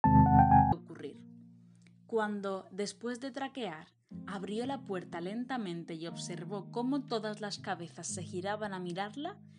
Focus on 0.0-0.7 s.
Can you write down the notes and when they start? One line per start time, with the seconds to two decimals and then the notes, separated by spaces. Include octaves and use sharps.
0.04 E2 C3 D#3 G#3 C4 A5
0.26 F#5
0.39 G5
0.51 G#5